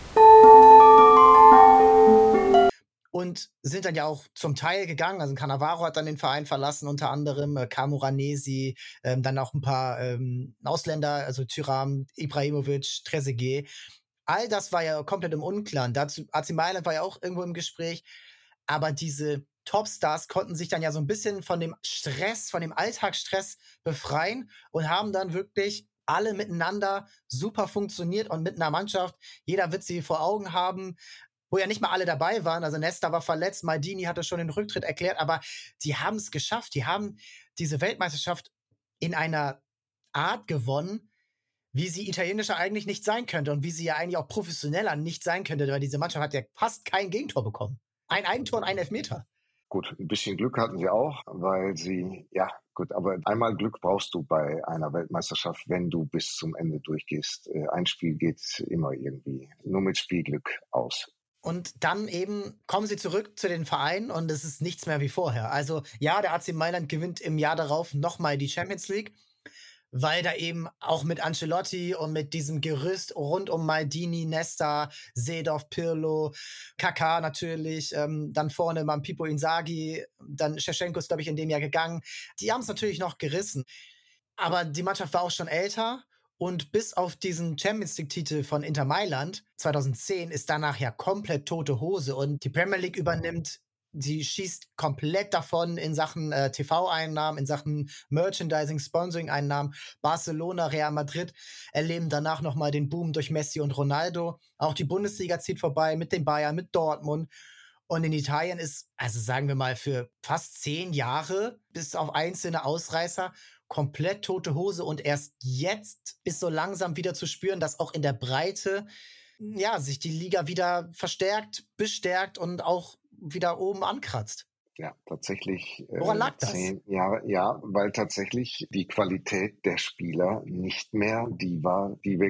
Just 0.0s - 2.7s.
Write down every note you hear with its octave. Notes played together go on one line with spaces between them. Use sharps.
A4 A5
C4 A5
A5
A4
D6
C4 D6
C6
A4
A5
C4 G5
A4
A3
C4 G4
F5